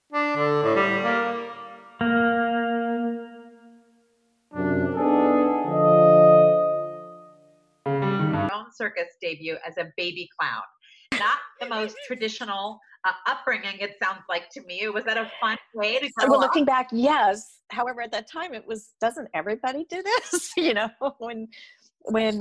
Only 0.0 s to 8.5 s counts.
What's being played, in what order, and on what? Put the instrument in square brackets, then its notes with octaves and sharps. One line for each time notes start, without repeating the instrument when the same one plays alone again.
[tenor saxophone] D4
D3
A2
G3
A#3
[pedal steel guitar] A#3
[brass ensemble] F#2 C3 F#3 D4
B3 D4 D#4 G#4 A4
D3 F3 D#5
[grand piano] C#3
G3
D#3
G2